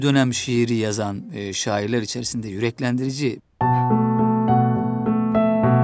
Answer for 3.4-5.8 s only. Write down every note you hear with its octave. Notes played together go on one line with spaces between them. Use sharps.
B2 A5
A3
A3
B2 F#5
B2
A3
A3 E5
B2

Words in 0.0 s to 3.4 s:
dönem şiiri yazan e, şairler içerisinde yüreklendirici